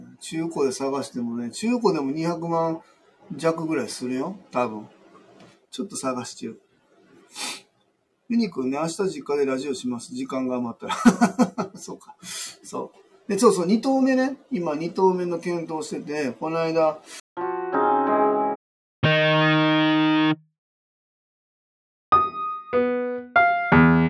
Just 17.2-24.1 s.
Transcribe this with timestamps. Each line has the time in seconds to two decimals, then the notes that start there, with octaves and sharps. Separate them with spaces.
17.37 F3 F#4
17.72 C#3 C4 C#4 D#4
18.07 E3 G#3
19.04 D#3 D#4
22.12 D#6
22.73 B3
23.36 F5
23.72 E2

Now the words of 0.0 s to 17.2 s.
中古で探してもね中古でも200万 弱ぐらいするよ。多分。ちょっと探してよ。ユニくんね、明日実家でラジオします。時間が余ったら。そうか。そう。で、そうそう、2棟目ね。今2棟目の検討してて、この間、